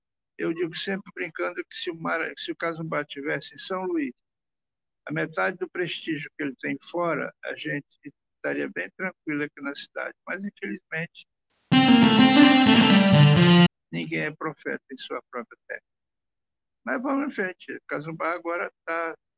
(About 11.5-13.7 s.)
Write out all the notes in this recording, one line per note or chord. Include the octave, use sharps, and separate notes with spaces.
C4
A#3
A3
C4
D4
C4
A3
A#3
A3
G3
D3
F3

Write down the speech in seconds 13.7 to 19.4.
ninguém é profeta em sua própria terra. Mas vamos em frente. Casumbá agora está